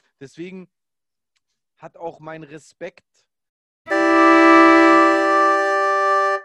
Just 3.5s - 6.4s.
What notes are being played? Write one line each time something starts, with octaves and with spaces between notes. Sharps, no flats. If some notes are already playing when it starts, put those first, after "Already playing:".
E4 G4 D5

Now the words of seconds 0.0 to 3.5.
Deswegen hat auch mein Respekt